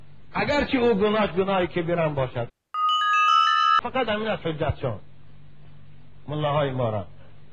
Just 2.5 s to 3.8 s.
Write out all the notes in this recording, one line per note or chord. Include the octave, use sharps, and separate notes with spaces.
D#6
F#7
G#6
E7
E6
A6
G#6